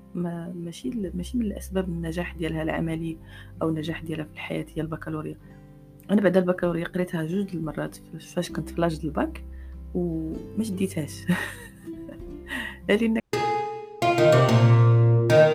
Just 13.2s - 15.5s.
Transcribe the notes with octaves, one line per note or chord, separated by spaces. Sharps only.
G#4
F4
D#3
C3
A#2
D#3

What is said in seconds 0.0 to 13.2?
ما ماشي ماشي من الأسباب النجاح ديالها العملي أو النجاح ديالها في الحياة هي البكالوريا. أنا بعد البكالوريا قريتها جوج المرات فاش كنت في l'âge الباك وما شديتهاش. لأن